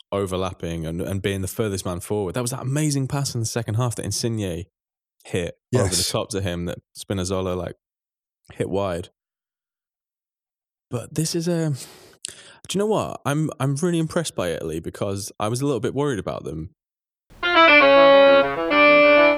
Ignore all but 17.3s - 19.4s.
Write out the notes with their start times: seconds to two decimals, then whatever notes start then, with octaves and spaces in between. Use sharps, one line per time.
17.43 F4
17.54 E4
17.68 D4
17.80 C#3 C#4
17.95 E3
18.11 G3
18.25 F2
18.41 C#3
18.55 E3
18.71 G3 D4
18.85 F2
19.01 C#3
19.16 E3